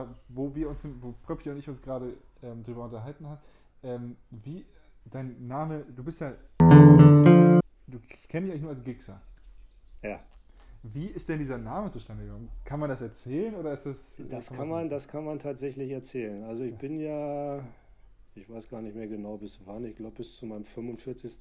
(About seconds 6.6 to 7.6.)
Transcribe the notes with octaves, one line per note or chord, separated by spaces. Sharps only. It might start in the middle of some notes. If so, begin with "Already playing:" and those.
Already playing: E2
D3
D3
F3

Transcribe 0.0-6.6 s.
wo wir uns, wo Pröppi und ich uns gerade ähm, drüber unterhalten haben, ähm, wie dein Name, du bist ja,